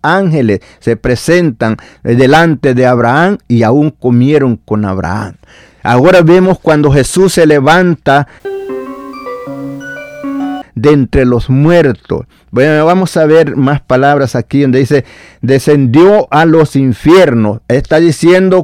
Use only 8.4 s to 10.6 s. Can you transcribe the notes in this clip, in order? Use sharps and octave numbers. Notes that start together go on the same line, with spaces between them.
G4
C4
C#4
D6
B4
C#3
F#6
D5
C#4
F#5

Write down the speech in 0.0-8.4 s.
ángeles, se presentan delante de Abraham y aún comieron con Abraham. Ahora vemos cuando Jesús se levanta